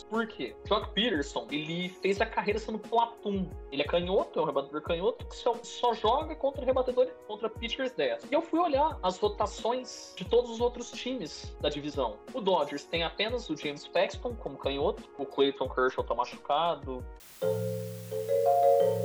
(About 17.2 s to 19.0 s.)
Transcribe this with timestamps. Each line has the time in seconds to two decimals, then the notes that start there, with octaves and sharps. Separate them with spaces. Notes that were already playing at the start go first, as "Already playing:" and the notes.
17.42 A2 F3 A4 C5
18.11 A4 C5
18.28 A#4 C#5
18.46 C#5 F5
18.63 A#4 C#5
18.80 A2 F3 A4 C5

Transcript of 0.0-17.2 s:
Por quê? Jock Peterson, ele fez a carreira sendo platum. Ele é canhoto, é um rebatedor canhoto que só, só joga contra rebatedores, contra pitchers 10. E eu fui olhar as rotações de todos os outros times da divisão. O Dodgers tem apenas o James Paxton como canhoto, o Clayton Kershaw tá machucado,